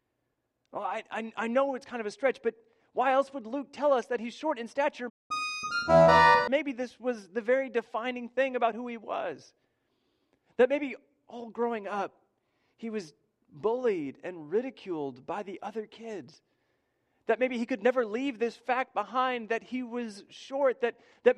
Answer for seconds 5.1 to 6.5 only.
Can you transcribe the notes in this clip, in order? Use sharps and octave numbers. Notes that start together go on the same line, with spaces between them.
D#6
F6
E2 E4
B4 D5 A#5